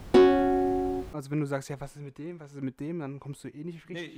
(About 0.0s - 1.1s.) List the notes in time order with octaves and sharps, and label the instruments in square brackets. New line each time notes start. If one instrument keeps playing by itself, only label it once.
[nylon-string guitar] C#4 F#4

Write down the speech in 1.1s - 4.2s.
Also, wenn du sagst, ja, was ist mit dem, was ist mit dem, dann kommst du eh nicht Nee, richtig.